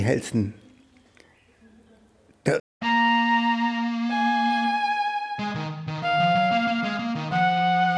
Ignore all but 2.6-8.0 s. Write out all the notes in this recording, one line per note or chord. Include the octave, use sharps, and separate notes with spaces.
A#3 A#5
G#5
G#3
D#3
D#3
D#3 F5
F3
F#3
A#3
A#3
G#3
A#3
D#3
F3 F#5